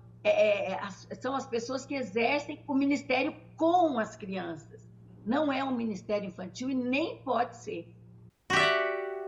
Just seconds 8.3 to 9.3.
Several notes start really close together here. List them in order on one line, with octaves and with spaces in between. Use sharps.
F#4 G4 E5 D5 F#5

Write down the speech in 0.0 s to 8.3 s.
é, é, é, as, são as pessoas que exercem o ministério com as crianças. Não é um ministério infantil e nem pode ser.